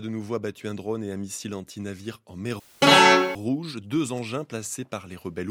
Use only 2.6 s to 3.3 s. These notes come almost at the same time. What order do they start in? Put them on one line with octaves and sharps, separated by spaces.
C#4 A3 F#3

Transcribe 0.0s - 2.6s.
a de nouveau abattu un drone et un missile anti-navire en mer